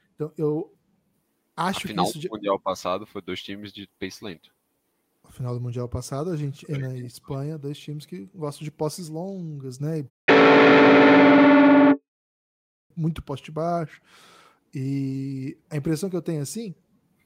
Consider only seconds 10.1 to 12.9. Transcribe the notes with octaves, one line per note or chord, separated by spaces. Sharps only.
C#4 D4 G4 A4 B4